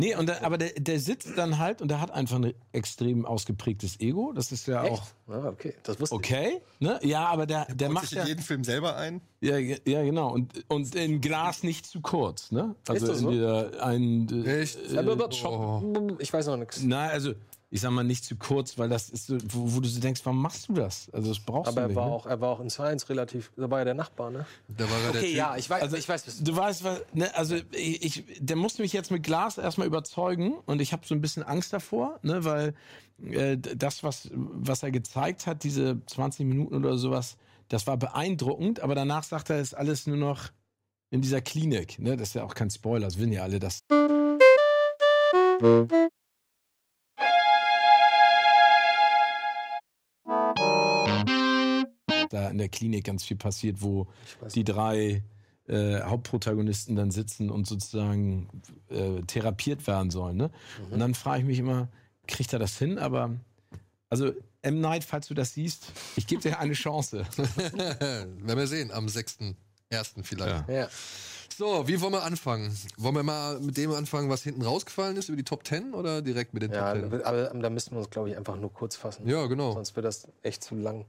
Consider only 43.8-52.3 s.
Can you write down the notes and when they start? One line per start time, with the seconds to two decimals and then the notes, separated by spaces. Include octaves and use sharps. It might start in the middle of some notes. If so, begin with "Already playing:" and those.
43.91 D4
44.08 D4
44.40 C5
44.57 D5
45.01 D5
45.33 F#4
45.62 A#2
45.92 E4
47.20 F5 G#5
50.28 A3 B3 E4
50.57 D#3 F#3 G3 G#5
51.07 G#2
51.27 C4 G4 C5
52.10 F2 D#4 G#5 A#5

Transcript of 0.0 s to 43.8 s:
Nee, und da, aber der, der sitzt dann halt und der hat einfach ein extrem ausgeprägtes Ego. Das ist ja auch Echt? Ah, okay, das wusste okay. Ne? Ja, aber der, der Holt macht sich ja, in jeden Film selber ein. ja, ja, genau. Und, und in Glas nicht zu kurz. Ne? Also das so? entweder ein. äh, Echt? ich. Ich weiß noch nichts. Na, also ich sag mal nicht zu kurz, weil das ist so, wo, wo du so denkst, warum machst du das? Also das brauchst Aber du er nicht. war ne? auch, er war auch in Science relativ, da war ja der Nachbar, ne? Da war er der Okay, Typ. ja, ich weiß, Also ich weiß, was Du weißt, was, ne, also ich, ich, der musste mich jetzt mit Glas erstmal überzeugen und ich habe so ein bisschen Angst davor, ne, weil äh, das, was, was er gezeigt hat, diese 20 Minuten oder sowas, das war beeindruckend, aber danach sagt er, ist alles nur noch in dieser Klinik, ne, das ist ja auch kein Spoiler, das wissen ja alle, dass